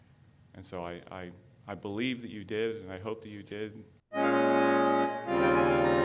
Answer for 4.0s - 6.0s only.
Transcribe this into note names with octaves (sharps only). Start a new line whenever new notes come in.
A#2 G#3 C#4 D#5
F5
D#5
D#2 C#3 G3 C4 F4 F5
G5
G#5
F5
A#5